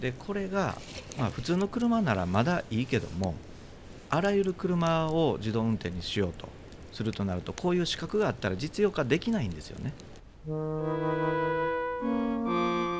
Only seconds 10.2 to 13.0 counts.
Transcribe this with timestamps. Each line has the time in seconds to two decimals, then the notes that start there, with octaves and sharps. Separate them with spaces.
10.44 D#3
10.81 E4 B4
12.01 A#3 C#4
12.47 F3 D6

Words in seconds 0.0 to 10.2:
でこれが、まあ、普通の車ならまだいいけどもあらゆる車を自動運転にしようとするとなるとこういう資格があったら実用化できないんですよね。